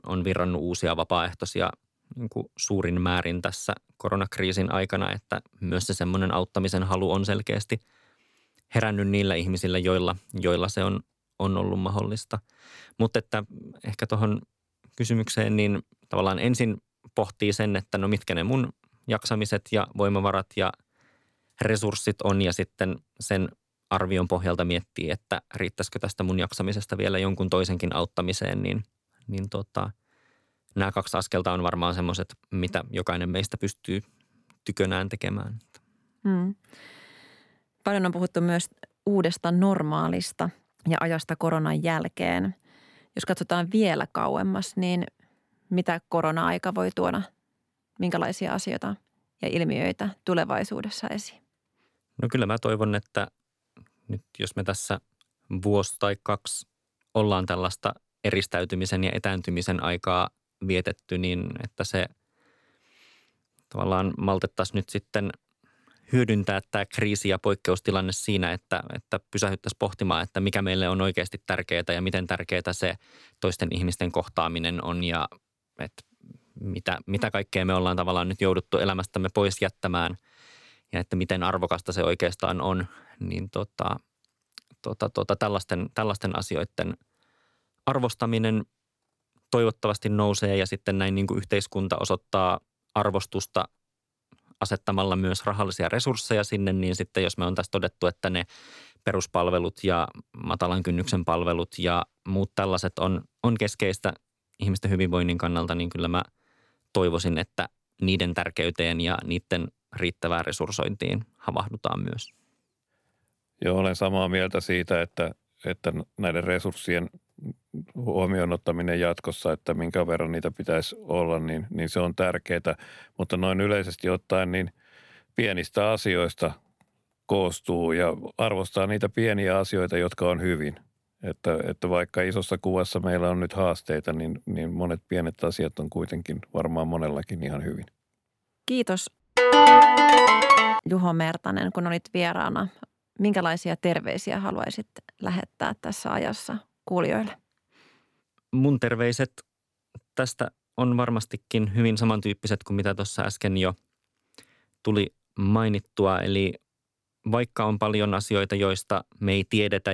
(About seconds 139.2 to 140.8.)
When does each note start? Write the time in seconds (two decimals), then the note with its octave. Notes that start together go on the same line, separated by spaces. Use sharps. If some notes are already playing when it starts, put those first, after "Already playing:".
139.37 B3
139.52 D4
139.67 B3
139.82 B3
139.97 D4
140.09 A#5
140.12 B3
140.17 B5
140.27 A3 C6
140.42 C#4
140.50 C#6
140.57 A3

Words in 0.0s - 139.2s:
on virrannut uusia vapaaehtoisia niin kuin suurin määrin tässä koronakriisin aikana, että myös se semmoinen auttamisen halu on selkeästi herännyt niillä ihmisillä, joilla, joilla se on, on ollut mahdollista. Mutta että ehkä tuohon kysymykseen, niin tavallaan ensin pohtii sen, että no mitkä ne mun jaksamiset ja voimavarat ja resurssit on ja sitten sen arvion pohjalta miettii, että riittäisikö tästä mun jaksamisesta vielä jonkun toisenkin auttamiseen, niin– niin tota, nämä kaksi askelta on varmaan semmoiset, mitä jokainen meistä pystyy tykönään tekemään. Hmm. Paljon on puhuttu myös uudesta normaalista ja ajasta koronan jälkeen. Jos katsotaan vielä kauemmas, niin mitä korona-aika voi tuoda, minkälaisia asioita ja ilmiöitä tulevaisuudessa esiin? No kyllä mä toivon, että nyt jos me tässä vuosi tai kaksi ollaan tällaista eristäytymisen ja etääntymisen aikaa vietetty, niin että se tavallaan maltettaisiin nyt sitten hyödyntää tämä kriisi ja poikkeustilanne siinä, että, että pysähyttäisiin pohtimaan, että mikä meille on oikeasti tärkeää ja miten tärkeää se toisten ihmisten kohtaaminen on ja että mitä, mitä kaikkea me ollaan tavallaan nyt jouduttu elämästämme pois jättämään ja että miten arvokasta se oikeastaan on, niin tota, tota, tota, tällaisten, tällaisten asioiden– arvostaminen toivottavasti nousee ja sitten näin niin kuin yhteiskunta osoittaa arvostusta asettamalla myös rahallisia resursseja sinne, niin sitten jos me on tässä todettu, että ne peruspalvelut ja matalan kynnyksen palvelut ja muut tällaiset on, on keskeistä ihmisten hyvinvoinnin kannalta, niin kyllä mä toivoisin, että niiden tärkeyteen ja niiden riittävään resurssointiin havahdutaan myös. Joo, olen samaa mieltä siitä, että, että näiden resurssien huomioon ottaminen jatkossa, että minkä verran niitä pitäisi olla, niin, niin se on tärkeää. Mutta noin yleisesti ottaen, niin pienistä asioista koostuu ja arvostaa niitä pieniä asioita, jotka on hyvin. Että, että vaikka isossa kuvassa meillä on nyt haasteita, niin, niin monet pienet asiat on kuitenkin varmaan monellakin ihan hyvin. Kiitos